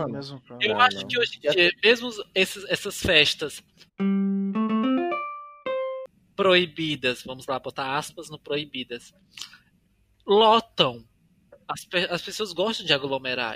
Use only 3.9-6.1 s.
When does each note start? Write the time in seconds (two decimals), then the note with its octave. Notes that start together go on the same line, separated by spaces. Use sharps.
4.00 G3
4.55 A3
4.69 A3
4.83 C4
4.97 F4
5.11 D5
5.66 C5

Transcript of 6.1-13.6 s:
proibidas, vamos lá botar aspas no proibidas, lotam. As, as pessoas gostam de aglomerar.